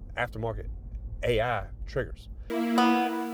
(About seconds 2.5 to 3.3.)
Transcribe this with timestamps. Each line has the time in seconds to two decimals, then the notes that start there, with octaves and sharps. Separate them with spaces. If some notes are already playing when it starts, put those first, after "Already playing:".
Already playing: A#3 E4
2.78 B3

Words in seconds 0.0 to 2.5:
aftermarket AI triggers.